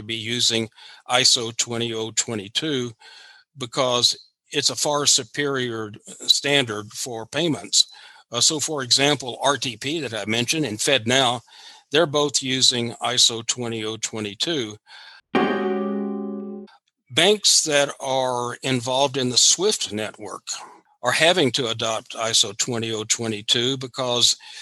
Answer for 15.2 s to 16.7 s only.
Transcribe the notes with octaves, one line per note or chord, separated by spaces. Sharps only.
G#3 C#4 F#4 G4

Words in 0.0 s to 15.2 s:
to be using ISO 20022 because it's a far superior standard for payments. Uh, so, for example, RTP that I mentioned and FedNow, they're both using ISO 20022.